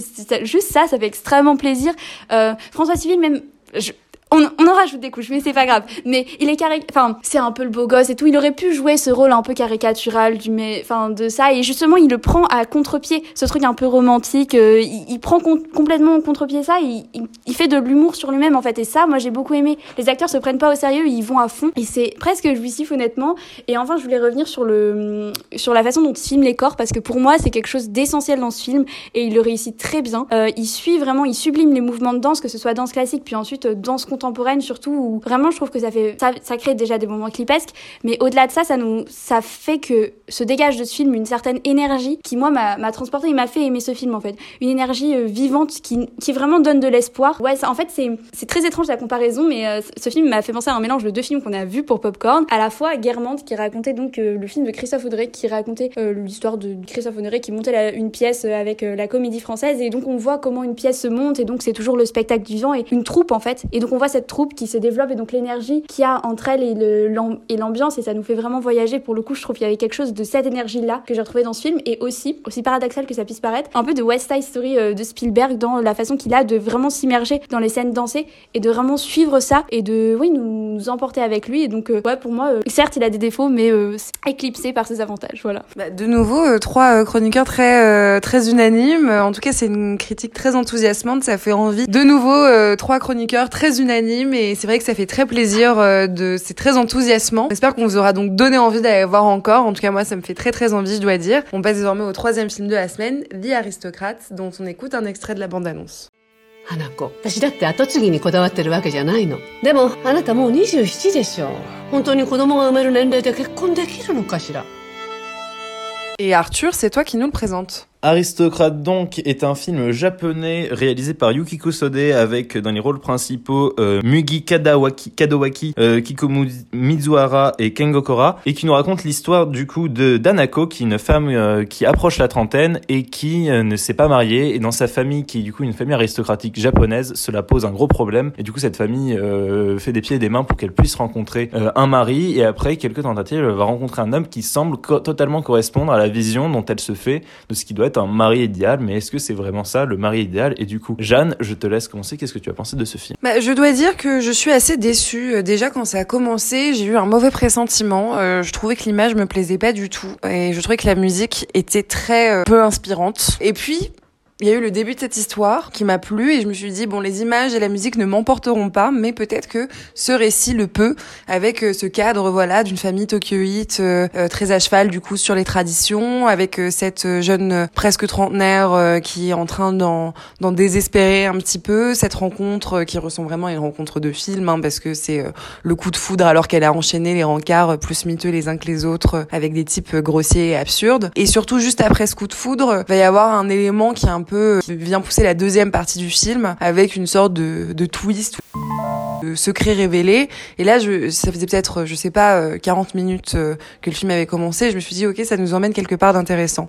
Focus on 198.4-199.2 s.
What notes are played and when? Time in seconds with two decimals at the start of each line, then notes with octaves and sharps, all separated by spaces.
198.54 D2 D3 A3 C6
198.63 B5
198.70 A5 C6
198.79 E5
198.83 D5 F5